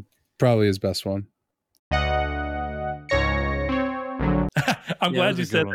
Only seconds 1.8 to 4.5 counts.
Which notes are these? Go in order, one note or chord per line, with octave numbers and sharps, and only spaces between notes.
D2 D#5 F#5
C#2 G#2 C#5 A#6 C#7
C4 C#5
A#1 D3 F#3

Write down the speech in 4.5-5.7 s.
I'm Yeah, glad you said one.